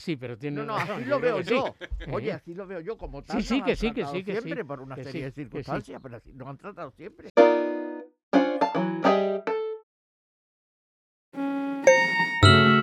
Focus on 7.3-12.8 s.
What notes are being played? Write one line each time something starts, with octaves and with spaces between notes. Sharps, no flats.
B3 D#4 F4 A#4 D5
C#4 D4 F4 C5 F#5
F5 A5
E3 F#3
G3 G4 G#4 D#5 E5
A4
C#4
C5 A#5 C#7
G2 C#3 A3 F#4 E5 E6 F6 F#7